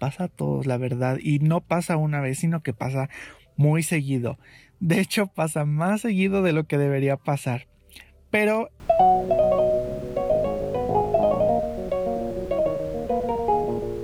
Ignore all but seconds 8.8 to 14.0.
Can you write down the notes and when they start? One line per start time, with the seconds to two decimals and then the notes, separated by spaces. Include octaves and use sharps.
8.89 E5
8.99 F#3 F#5
9.14 B2
9.28 B2 E5
9.39 F#3 D#5
9.52 C#5
9.58 B2 D#5
9.73 B2
9.87 C#2
10.02 B2
10.16 B3 C#5
10.30 G#1 D#5
10.44 G#2 C#5
10.60 G#1
10.74 B3 B4
10.89 G#1
10.95 G#4
11.04 G#1
11.14 E5
11.19 G#2 D#5
11.31 A#1 C#5
11.40 D#5
11.49 A#3
11.63 A#3
11.77 F#3
11.92 F#3 C#5
12.06 A#3
12.21 A#2
12.36 F#3
12.51 E4 C#5
12.58 D#5
12.66 D#3 C#5
12.79 D#3
12.94 A#3
13.09 A#3 B4
13.23 A#3
13.29 A#4
13.39 A#3
13.48 D#2 G#4
13.68 A#2
13.82 A#2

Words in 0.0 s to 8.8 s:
pasa a todos, la verdad, y no pasa una vez, sino que pasa muy seguido. De hecho, pasa más seguido de lo que debería pasar. Pero